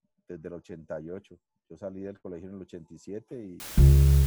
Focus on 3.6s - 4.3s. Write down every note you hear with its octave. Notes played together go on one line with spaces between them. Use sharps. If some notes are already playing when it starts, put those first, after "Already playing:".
C#2